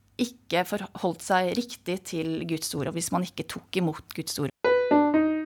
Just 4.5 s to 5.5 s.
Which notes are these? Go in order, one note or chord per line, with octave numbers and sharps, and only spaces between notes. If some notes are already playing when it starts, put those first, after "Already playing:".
B4
D4
D#4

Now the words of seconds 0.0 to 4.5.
ikke forholdt seg riktig til Guds ord, og hvis man ikke tok imot Guds ord